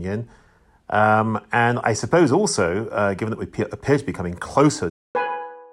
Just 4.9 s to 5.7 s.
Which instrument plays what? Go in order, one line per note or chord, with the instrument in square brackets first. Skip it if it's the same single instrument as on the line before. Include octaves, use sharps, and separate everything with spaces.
[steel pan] B4 G#5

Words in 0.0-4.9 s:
in. Um, and I suppose also, uh, given that we appear to be coming closer